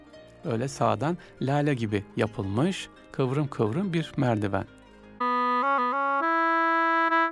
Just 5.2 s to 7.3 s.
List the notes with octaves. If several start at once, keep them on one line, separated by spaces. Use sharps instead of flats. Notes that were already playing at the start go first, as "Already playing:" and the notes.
Already playing: B3
C#4
B3
C#4
E4
E4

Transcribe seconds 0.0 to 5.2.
Öyle sağdan lale gibi yapılmış kıvrım kıvrım bir merdiven.